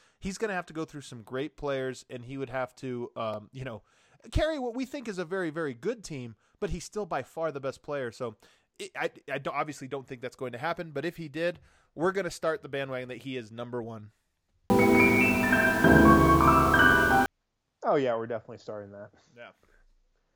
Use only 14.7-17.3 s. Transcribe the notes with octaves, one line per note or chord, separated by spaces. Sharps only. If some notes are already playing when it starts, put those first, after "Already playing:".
Already playing: A2 G3 B3
C#7
C#7
D7
E7
A6
G6
D2 C#3 E3 G6
C#6
C#6
D6
E6
G6
F#6
G5